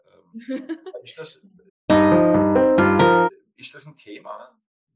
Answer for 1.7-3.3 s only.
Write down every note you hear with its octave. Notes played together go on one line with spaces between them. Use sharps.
G2 D#4
F3
G2
C4
G2 F4
F3 A#4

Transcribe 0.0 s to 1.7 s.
Ähm, ist, das,